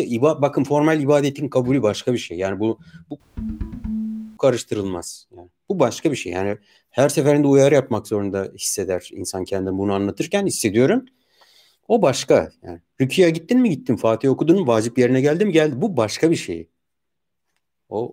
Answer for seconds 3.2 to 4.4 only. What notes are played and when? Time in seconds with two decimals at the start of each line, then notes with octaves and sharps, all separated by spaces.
3.37 A3
3.49 D#4
3.61 E4
3.72 B3
3.84 A3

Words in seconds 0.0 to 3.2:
iba, bakın formal ibadetin kabulü başka bir şey. Yani bu bu